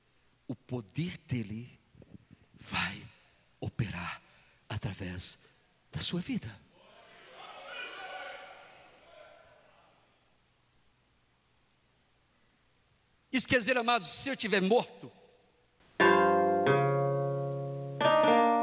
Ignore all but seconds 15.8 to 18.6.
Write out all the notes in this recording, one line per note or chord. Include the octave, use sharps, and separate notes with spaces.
G2 F3 C5 F5
C#3
D4 D#4
A#3 D4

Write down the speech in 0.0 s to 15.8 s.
o poder dele vai operar através da sua vida. Isso quer dizer, amados, se eu estiver morto,